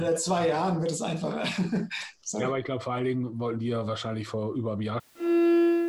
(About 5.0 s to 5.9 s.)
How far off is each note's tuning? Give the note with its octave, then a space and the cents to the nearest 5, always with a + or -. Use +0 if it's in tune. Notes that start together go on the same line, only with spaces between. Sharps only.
F4 -45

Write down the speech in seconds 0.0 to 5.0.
Seit zwei Jahren wird es einfacher. ja, aber ich glaube, vor allen Dingen wollten die ja wahrscheinlich vor über einem Jahr